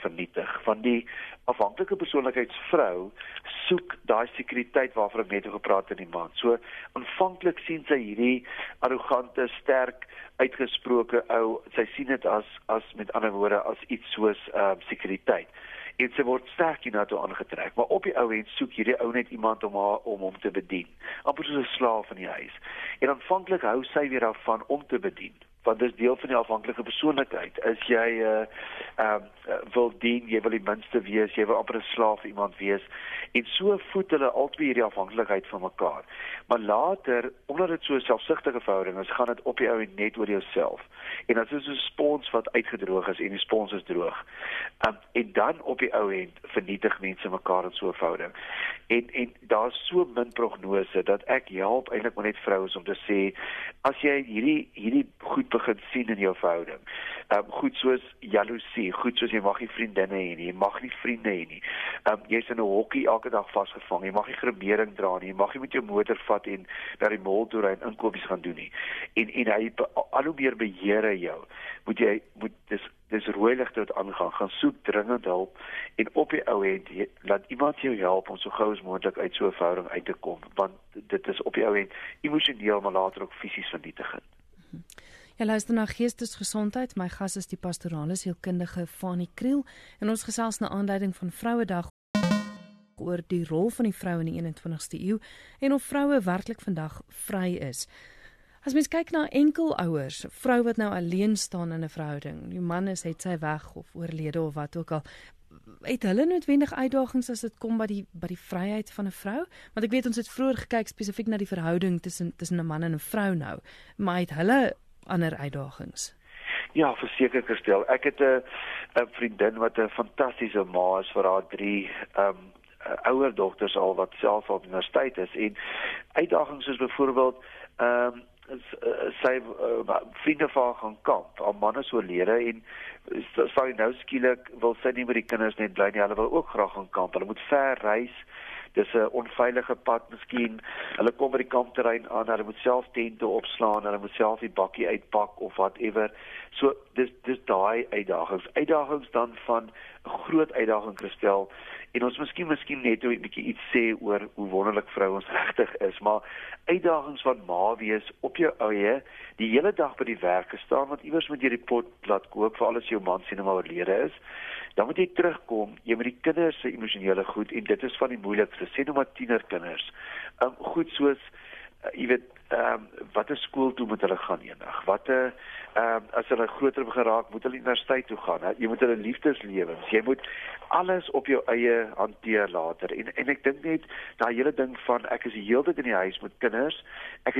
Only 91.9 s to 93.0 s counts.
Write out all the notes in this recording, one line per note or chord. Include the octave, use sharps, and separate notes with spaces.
G#3
F3
G#3